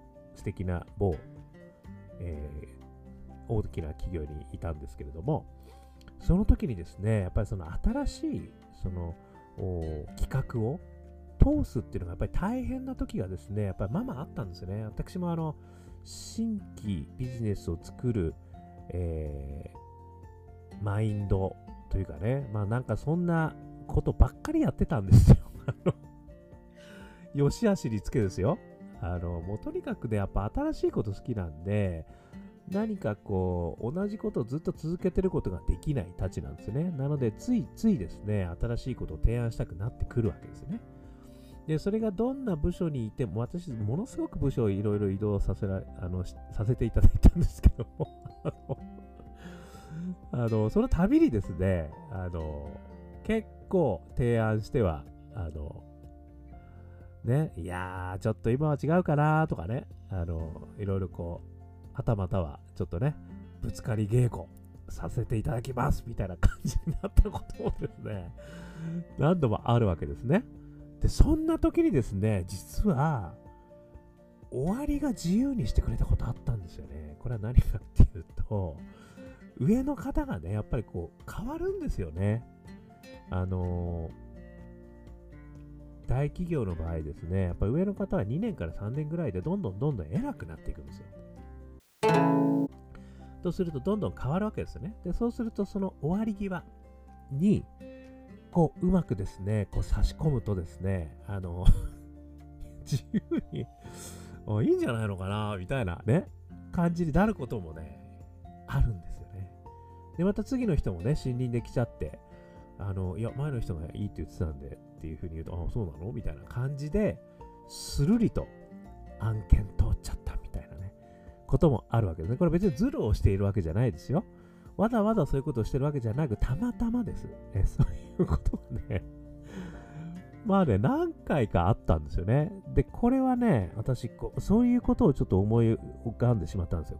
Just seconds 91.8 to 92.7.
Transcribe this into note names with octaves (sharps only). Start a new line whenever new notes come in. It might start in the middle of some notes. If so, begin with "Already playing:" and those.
A3
E3
C#3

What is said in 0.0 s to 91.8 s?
素敵な某、えー、大きな企業にいたんですけれども、その時にですね、やっぱりその新しい、その、企画を通すっていうのがやっぱり大変な時がですね、やっぱりままあったんですよね。私もあの、新規ビジネスを作る、えー、マインドというかね、まあなんかそんなことばっかりやってたんですよ。あの、よしあしにつけですよ。あの、もうとにかくね、やっぱ新しいこと好きなんで、何かこう、同じことをずっと続けてることができないたちなんですね。なので、ついついですね、新しいことを提案したくなってくるわけですね。で、それがどんな部署にいても、私、ものすごく部署をいろいろ移動させらあのさせていただいたんですけども、あの、その度にですね、あの、結構提案しては、あの、ね、いやー、ちょっと今は違うかなとかね、あの、いろいろこう、はたまたは、ちょっとね、ぶつかり稽古させていただきますみたいな感じになったこともですね、何度もあるわけですね。で、そんな時にですね、実は、終わりが自由にしてくれたことあったんですよね。これは何かっていうと、上の方がね、やっぱりこう、変わるんですよね。あのー 大企業の場合ですね、やっぱり上の方は2年から3年ぐらいでどんどんどんどん偉くなっていくんですよ。